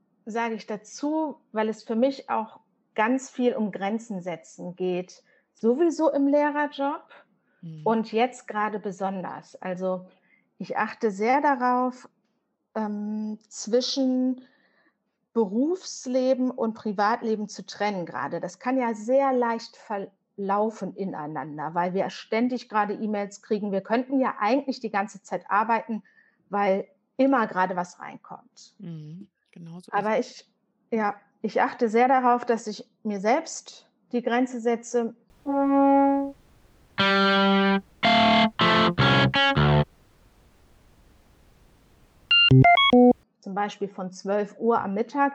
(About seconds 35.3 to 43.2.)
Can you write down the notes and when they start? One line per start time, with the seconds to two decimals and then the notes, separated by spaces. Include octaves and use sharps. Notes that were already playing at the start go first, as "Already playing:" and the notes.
35.47 C#4
37.00 G3
38.05 A3 F5
38.61 F3 A3
38.99 C2 C#4
39.35 C#4
39.57 D2
42.31 F6
42.51 C3
42.64 F5
42.77 C#6
42.93 B3